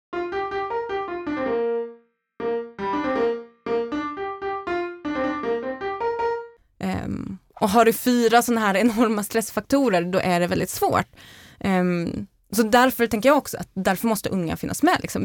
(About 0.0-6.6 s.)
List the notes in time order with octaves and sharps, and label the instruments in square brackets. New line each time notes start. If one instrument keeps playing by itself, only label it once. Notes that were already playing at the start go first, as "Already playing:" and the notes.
[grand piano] F4
G4
G4
A#4
G4
F4
D4
C4
A#3
A#3
G3
D4
C4
A#3
A#3
D4
G4
G4
F4
D4
C4
D4
A#3
C4
G4
A#4
A#4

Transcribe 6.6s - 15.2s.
Eh, och har du fyra sådana här enorma stressfaktorer, då är det väldigt svårt. Eh, så därför tänker jag också att därför måste unga finnas med. Liksom.